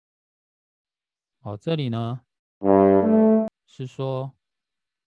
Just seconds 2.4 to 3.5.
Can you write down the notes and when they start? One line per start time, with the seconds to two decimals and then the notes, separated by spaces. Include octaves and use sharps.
2.63 G2
3.02 A3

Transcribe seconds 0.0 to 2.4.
哦，这里呢